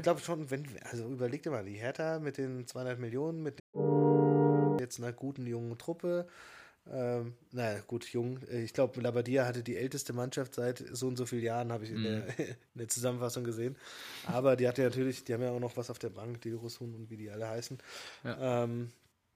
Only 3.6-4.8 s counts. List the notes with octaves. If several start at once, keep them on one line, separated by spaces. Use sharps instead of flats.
D3 G3 A#3 G#4 A#4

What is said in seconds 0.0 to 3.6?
Ich glaube schon, wenn, also überleg dir mal, die Hertha mit den 200 Millionen, mit